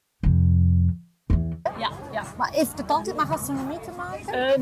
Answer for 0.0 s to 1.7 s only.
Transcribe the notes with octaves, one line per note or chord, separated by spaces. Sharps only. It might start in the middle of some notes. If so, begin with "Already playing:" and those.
F2 C3
E2 E3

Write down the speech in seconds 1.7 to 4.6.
Ja. ja. Maar heeft het altijd met gastronomie te maken?